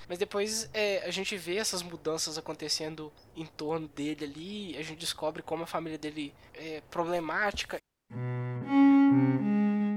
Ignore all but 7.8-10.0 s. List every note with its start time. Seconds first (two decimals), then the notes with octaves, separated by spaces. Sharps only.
8.13 B2
8.65 C#4
9.09 C3
9.43 G#3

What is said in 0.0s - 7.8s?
Mas depois é, a gente vê essas mudanças acontecendo em torno dele ali. A gente descobre como a família dele é problemática.